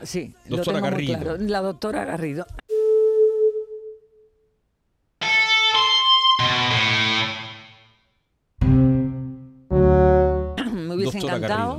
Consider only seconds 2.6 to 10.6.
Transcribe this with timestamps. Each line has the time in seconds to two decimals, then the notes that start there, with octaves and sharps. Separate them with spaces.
2.70 A4
5.23 A4
5.75 C6
6.40 B2
6.71 A2
8.61 C3
9.72 D2 F#3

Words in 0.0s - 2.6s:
Sí, lo Doctora tengo muy Garrido. claro. La doctora Garrido.